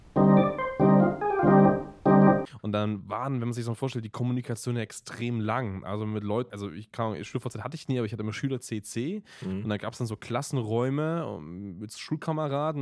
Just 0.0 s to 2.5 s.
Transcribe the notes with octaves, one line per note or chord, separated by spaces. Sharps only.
D3 G3 C4 D#4
D5
C5
D3 G3 C4 D#4 G4
F4
G#4
G4
F4
D3 G3 C4 D#4 G4
D3 G3 C4 D#4 G4
G4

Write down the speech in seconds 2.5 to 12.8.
Und dann waren, wenn man sich so vorstellt, die Kommunikation ja extrem lang. Also mit Leuten, also ich kann, SchülerVZ hatte ich nie, aber ich hatte immer SchülerCC mhm. und da gab es dann so Klassenräume mit Schulkameraden.